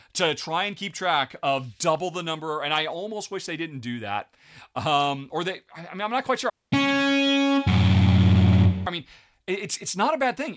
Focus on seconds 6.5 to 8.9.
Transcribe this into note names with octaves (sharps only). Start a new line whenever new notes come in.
C#4
F#2 A2